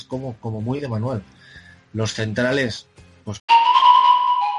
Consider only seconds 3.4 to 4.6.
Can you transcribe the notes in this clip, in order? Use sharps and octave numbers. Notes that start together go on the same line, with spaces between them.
A#5
B5
C6
B5
C6
B5
B5
G#5